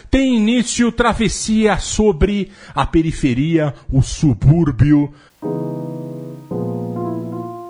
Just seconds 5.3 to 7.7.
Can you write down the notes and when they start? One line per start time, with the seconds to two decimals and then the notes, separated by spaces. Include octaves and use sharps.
5.42 C#3 E3 G#3 B3 D#4
6.51 A#2 F3 G#3 B3
6.96 F4
7.05 E4
7.21 E4
7.32 F4